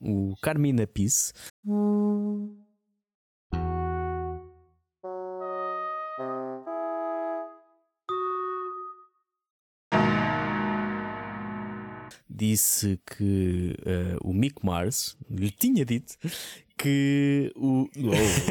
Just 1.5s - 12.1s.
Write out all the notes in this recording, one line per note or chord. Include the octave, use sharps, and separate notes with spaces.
G#3
E2 F#4
F#3
D#5
C3
E4 G#4
F#4 D#6
A#1 G#2 B2 D#3 A#3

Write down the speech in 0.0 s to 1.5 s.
O Carmina Peace